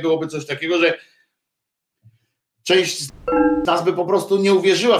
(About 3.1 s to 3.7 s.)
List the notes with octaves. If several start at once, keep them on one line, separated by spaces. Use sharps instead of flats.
D4 D#4 B4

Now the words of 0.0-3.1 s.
byłoby coś takiego, że część z